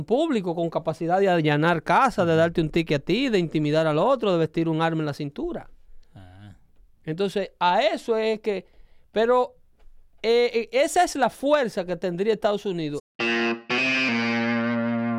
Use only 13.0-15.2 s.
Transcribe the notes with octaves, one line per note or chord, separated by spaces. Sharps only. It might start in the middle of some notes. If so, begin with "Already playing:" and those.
A#2
B2
C3
A#2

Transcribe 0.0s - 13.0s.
público con capacidad de allanar casas, de darte un ticket a ti, de intimidar al otro, de vestir un arma en la cintura. Ah, Entonces, a eso es que... Pero eh, eh, esa es la fuerza que tendría Estados Unidos.